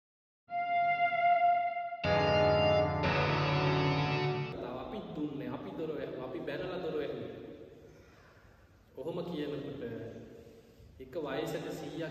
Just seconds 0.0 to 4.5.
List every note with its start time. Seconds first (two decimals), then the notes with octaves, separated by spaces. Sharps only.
0.52 F5
2.04 F2 G#2 B2 D3 G#3 B3 F5
3.04 D1 A1 F#2 C#3 F#3 B3 F4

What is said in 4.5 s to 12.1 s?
ආවා අපි දුන්නේ අපි දොර වැහුවා අපි බැනලා දොර වැහුවා. කොහොම කියනකොට එක වයසක 100